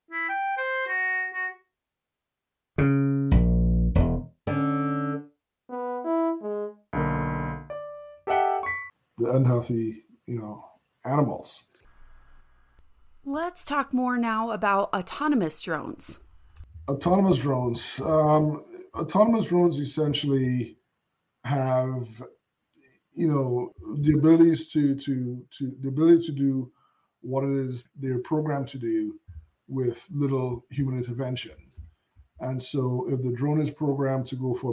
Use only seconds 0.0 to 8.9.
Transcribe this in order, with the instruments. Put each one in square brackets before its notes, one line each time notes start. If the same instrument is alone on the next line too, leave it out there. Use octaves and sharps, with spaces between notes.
[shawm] E4
G5
C5
F#4
F#4
[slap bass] C#3
A#1
E1
[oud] D3 C#4
[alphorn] B3
E4
G#3
[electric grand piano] B1 D3 A#3
D5
G4 A4 D#5 E5 F#5 G5
C#6 B6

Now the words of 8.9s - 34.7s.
the unhealthy, you know, animals. Let's talk more now about autonomous drones. Autonomous drones. Um, autonomous drones essentially have you know the abilities to to to the ability to do what it is they're programmed to do with little human intervention and so if the drone is programmed to go